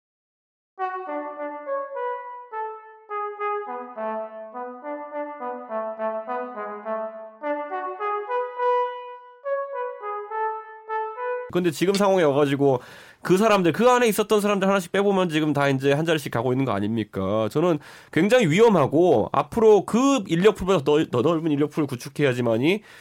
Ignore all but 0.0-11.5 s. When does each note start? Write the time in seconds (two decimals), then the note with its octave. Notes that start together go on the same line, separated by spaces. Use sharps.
0.79 F#4
1.08 D4
1.38 D4
1.67 C#5
1.96 B4
2.52 A4
3.10 G#4
3.39 G#4
3.67 B3
3.96 A3
4.54 B3
4.83 D4
5.13 D4
5.40 B3
5.69 A3
5.98 A3
6.28 B3
6.56 G#3
6.85 A3
7.43 D4
7.71 F#4
8.00 G#4
8.29 B4
8.58 B4
9.45 C#5
9.74 B4
10.02 G#4
10.30 A4
10.89 A4
11.17 B4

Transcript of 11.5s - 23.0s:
근데 지금 상황에 와가지고 그 사람들 그 안에 있었던 사람들 하나씩 빼보면 지금 다 이제 한 자리씩 가고 있는 거 아닙니까? 저는 굉장히 위험하고 앞으로 그 인력풀보다 더, 더 넓은 인력풀을 구축해야지만이